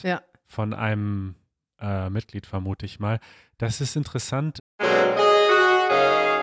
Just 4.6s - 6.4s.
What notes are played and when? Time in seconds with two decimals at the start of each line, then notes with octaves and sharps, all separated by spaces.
4.81 B2 D3 F#3 G#3 A#3 C4
5.17 G#4 D#5
5.49 F#4
5.90 F#2 C#3 D#4 G#4 F5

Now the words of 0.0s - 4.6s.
Ja. von einem äh, Mitglied, vermute ich mal. Das ist interessant,